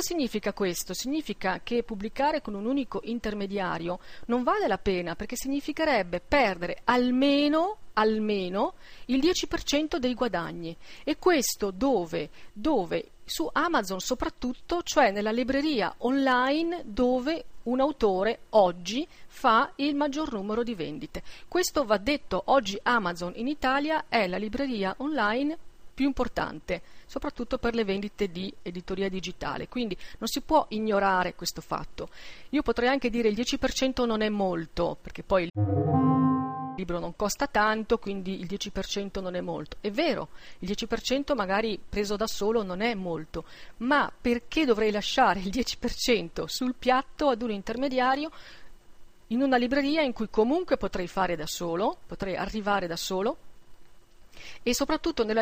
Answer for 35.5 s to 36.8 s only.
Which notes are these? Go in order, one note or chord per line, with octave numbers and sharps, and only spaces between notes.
G#2
G2
C#3
D#3
C4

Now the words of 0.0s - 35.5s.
significa questo? Significa che pubblicare con un unico intermediario non vale la pena perché significherebbe perdere almeno, almeno il 10% dei guadagni e questo dove? Dove? Su Amazon soprattutto, cioè nella libreria online dove un autore oggi fa il maggior numero di vendite. Questo va detto, oggi Amazon in Italia è la libreria online più importante, soprattutto per le vendite di editoria digitale. Quindi non si può ignorare questo fatto. Io potrei anche dire il 10% non è molto, perché poi il